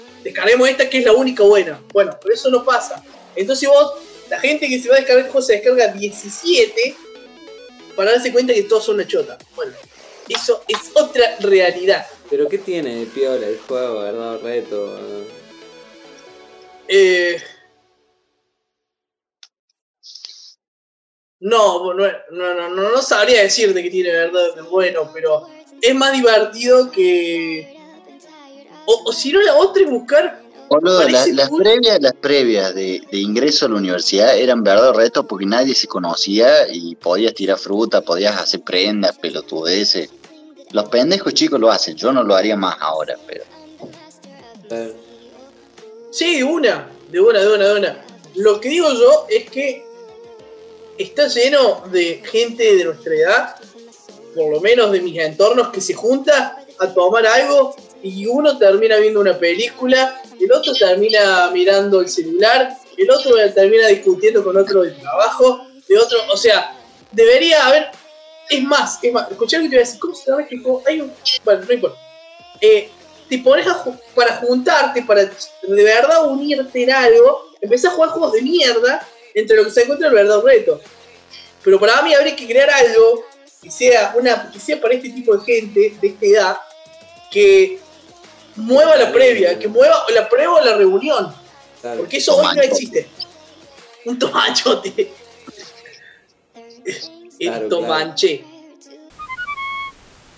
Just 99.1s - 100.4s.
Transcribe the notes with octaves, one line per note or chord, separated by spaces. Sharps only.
D#6
C6
F#6
D6
C#6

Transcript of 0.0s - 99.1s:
descarguemos esta que es la única buena. Bueno, pero eso no pasa. Entonces vos, la gente que se va a descargar el juego se descarga 17 para darse cuenta que todos son una chota. Bueno, eso es otra realidad. Pero ¿qué tiene de piola el juego, verdad? Reto. bro? Eh, no, no, no, no, no, no sabría decirte que tiene verdad de bueno, pero es más divertido que. O, o si no, la otra es buscar. Boludo, la- Parece las muy- previas, las previas de, de ingreso a la universidad eran verdad retos porque nadie se conocía y podías tirar fruta, podías hacer prendas, pelotudeces. Los pendejos chicos lo hacen, yo no lo haría más ahora, pero ver, Sí, una, de una, de una, de una. Lo que digo yo es que está lleno de gente de nuestra edad, por lo menos de mis entornos, que se junta a tomar algo y uno termina viendo una película, el otro termina mirando el celular, el otro termina discutiendo con otro del trabajo, de otro, o sea, debería haber, es más, es más, escuché lo que te iba a decir, ¿cómo se llama este? Hay un, bueno, no importa. Eh, te pones a para juntarte, para de verdad unirte en algo, empezás a jugar juegos de mierda entre lo que se encuentra el verdadero reto. Pero para mí habría que crear algo que sea una que sea para este tipo de gente de esta edad que mueva la previa, que mueva la prueba o la reunión, claro. porque eso hoy no existe. Un tomachote. El Claro, tomanche.